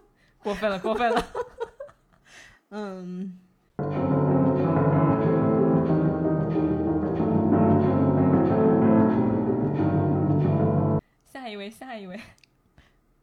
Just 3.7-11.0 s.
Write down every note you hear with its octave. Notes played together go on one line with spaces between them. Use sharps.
G1
F#2 F#3 C4
G1
F#2 F#3 C4
G1
F#2 E3
G1
F#2 E3
A2
E3 G3 C4
A2
E3 G3 C4
E2
D#3 G3 D#4
E2
D#3 G3 D#4
E1
D#2 D#3 G3 D#4
E1
D#2 D#3 G3 D#4
A1
G2 D#3 F#3 A3
A1
G2 D#3 F#3 A3
G1
F#2 F#3 C4
G1
F#2 F#3 C4
A1
A2 F#3 A3 C4
A1
A2 F#3 A3 C4
B1
B2 G3
B1
B2 G3
G1
G2 D#3 F#3
G1
G2 D#3 F#3
G1
G2 E3 A3
G1
E3 A3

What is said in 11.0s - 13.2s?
下一位，下一位。